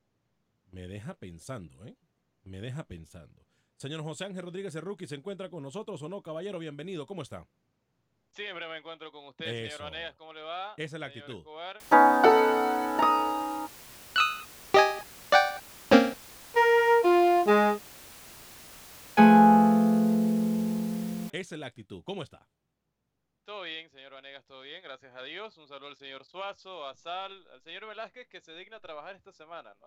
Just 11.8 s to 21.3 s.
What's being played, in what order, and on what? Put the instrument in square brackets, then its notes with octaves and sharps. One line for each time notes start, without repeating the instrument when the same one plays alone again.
[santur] B3 C#4 D#4
[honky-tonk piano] A4 F#5
[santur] A#5 D#6
[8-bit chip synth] D#6 E6 F#6
G4 D#5 G#5
D5 F#5 G5
A#3 C4 C#4
[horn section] A#4
F4
G#3
[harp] F3 A3 G#4 B4 G#5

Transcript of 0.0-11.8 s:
Me deja pensando, ¿eh? Me deja pensando. Señor José Ángel Rodríguez Rookie, ¿se encuentra con nosotros o no? Caballero, bienvenido. ¿Cómo está? Siempre me encuentro con usted, Eso. señor Vanegas. ¿Cómo le va? Esa es la Señor actitud. Escobar.